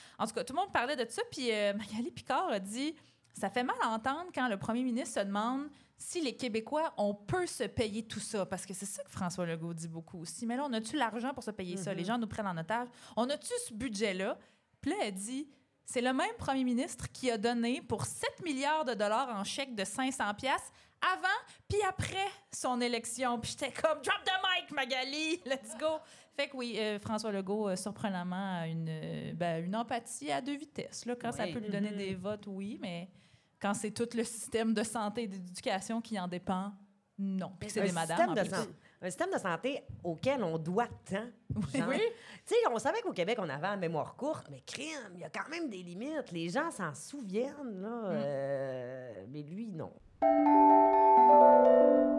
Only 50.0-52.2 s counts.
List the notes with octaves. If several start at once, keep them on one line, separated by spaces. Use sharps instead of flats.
D4 E5 G5
D4
F#5 A5
G4
G4 E5 G5
G4
F#5 A5
G4
B3 F#5 A5
D5 F#5
B3
C5 E5
B3 B4 D5
B3 C5 E5
D4
B3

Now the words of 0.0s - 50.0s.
En tout cas, tout le monde parlait de ça. Puis Magali Picard a dit ça fait mal à entendre quand le premier ministre se demande si les Québécois, on peut se payer tout ça. Parce que c'est ça que François Legault dit beaucoup aussi. Mais là, on a-tu l'argent pour se payer ça? Les gens nous prennent en otage. On a-tu ce budget-là? Puis là, elle dit c'est le même premier ministre qui a donné pour 7 milliards de dollars en chèque de 500 pièces avant puis après son élection. Puis j'étais comme drop the mic Magali, let's go. Fait que oui, euh, François Legault euh, surprenamment a une euh, ben, une empathie à deux vitesses là quand ça peut lui donner des votes, oui, mais quand c'est tout le système de santé et d'éducation qui en dépend, non. Puis c'est un des madames de san- un système de santé auquel on doit tant. Oui. Tu sais, on savait qu'au Québec, on avait la mémoire courte, mais crime, il y a quand même des limites. Les gens s'en souviennent, là. euh, mais lui, non.